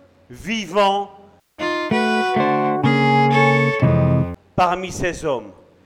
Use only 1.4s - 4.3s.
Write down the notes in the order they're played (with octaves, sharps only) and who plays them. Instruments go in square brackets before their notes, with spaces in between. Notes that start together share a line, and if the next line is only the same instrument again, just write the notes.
[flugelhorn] D#4 [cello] F4
[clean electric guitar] A3 [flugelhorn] F#4 [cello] B4
[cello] D3 [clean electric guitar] A3 C5
[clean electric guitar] C#3 A#3 C#4 [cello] G#4 [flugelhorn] G#5
[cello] A4 C#5
[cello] F2 [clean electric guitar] C3 E3 G#3 [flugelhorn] D#5